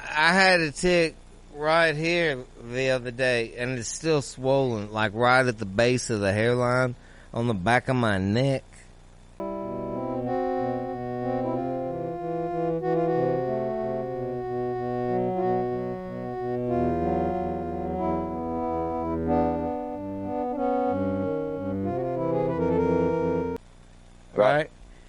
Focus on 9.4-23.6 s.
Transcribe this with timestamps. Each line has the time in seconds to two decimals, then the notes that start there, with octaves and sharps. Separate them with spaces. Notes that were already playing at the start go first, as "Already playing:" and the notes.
Already playing: G3 E4
9.59 B2
9.91 C4
10.24 C4 F#4
10.57 B2
10.88 B2
11.21 C4
11.44 E4
11.53 C3 F4
11.85 E3
12.18 E3
12.50 E3
12.81 E3 F#4
12.94 F4
13.06 F#4
13.14 C3
13.47 A3
13.78 C3
14.10 B2
14.44 B2
14.75 B2
15.08 F#3
15.36 F4
15.39 B2 F#4
15.71 F#3
16.05 B2
16.36 B2
16.69 E2 F4
17.01 F#3
17.33 E2
17.66 F#3
17.98 E2 E4
18.30 B3
18.62 E2
18.94 E2
19.26 B3 D4
19.59 B3
19.91 G2
20.22 B3
20.51 D4
20.55 B3 C#4
20.87 G2
21.20 D#3
21.52 G2
21.83 C3 F4
21.96 F#4
22.01 F4
22.16 E3 E4
22.32 G#4
22.48 F2 B4
22.59 A#4
22.68 A4
22.77 E3 A#4
23.13 F2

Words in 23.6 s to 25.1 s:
Right?